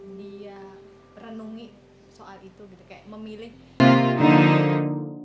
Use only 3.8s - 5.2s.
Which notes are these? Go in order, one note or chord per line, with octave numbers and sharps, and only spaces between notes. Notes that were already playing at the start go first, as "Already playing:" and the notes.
Already playing: C3 D#3 A#3 F4
D3 F3 A#3 D#4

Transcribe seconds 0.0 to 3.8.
dia renungi soal itu gitu kayak memilih